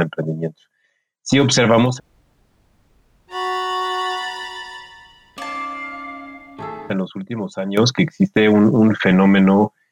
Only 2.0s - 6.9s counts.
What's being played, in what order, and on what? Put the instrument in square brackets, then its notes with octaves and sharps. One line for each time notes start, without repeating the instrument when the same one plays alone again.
[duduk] F#4 [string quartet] A#5 B5 A6
[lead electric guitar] C#4 D#4 [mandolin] D5 A5 [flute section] F5
[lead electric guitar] D#3 [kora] A3 G#4 A4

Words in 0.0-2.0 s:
de emprendimiento sí observamos